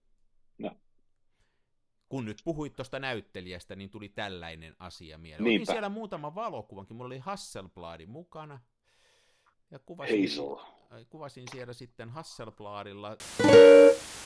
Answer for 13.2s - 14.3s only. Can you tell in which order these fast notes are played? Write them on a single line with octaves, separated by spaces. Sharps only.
B4 D4 C#5 A#4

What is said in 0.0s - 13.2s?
No. Kun nyt puhuit tuosta näyttelijästä, niin tuli tällainen asia mieleen. Oli siellä muutama valokuvankin. Mulla oli Hasselbladin mukana. Ja kuvasin, kuvasin siellä sitten Hasselbladilla.